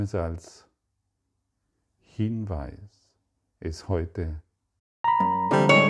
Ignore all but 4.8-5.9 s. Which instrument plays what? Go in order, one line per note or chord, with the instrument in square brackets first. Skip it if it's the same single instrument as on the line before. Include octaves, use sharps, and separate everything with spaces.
[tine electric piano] A#5 B5
[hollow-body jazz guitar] F#2
[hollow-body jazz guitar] C2 D3 F3 [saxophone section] G3 A3 C4
[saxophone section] A2 G#3 [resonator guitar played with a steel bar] C#5